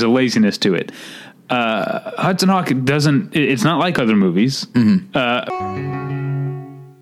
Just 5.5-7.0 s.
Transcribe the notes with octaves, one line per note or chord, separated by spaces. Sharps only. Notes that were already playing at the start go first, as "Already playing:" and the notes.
Already playing: F#4
G2
C#3
C#3
C#3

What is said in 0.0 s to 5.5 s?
a laziness to it. Uh, Hudson Hawk doesn't. it- It's not like other movies. Uh, I